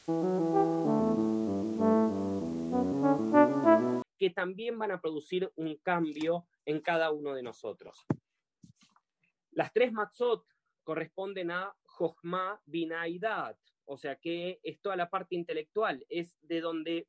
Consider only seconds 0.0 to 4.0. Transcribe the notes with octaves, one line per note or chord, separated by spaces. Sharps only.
E3
F#3
E3
G4
D3 A3
E2
A2
G2
A2
G2 A3
A2
G2
E2
F#2 B3
C#3
D3 C#4
A2
B2 D4
C#3
A2 E4
B2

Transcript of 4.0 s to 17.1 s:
que también van a producir un cambio en cada uno de nosotros. Las tres matzot corresponden a Jochma Binaidat, o sea que es toda la parte intelectual, es de donde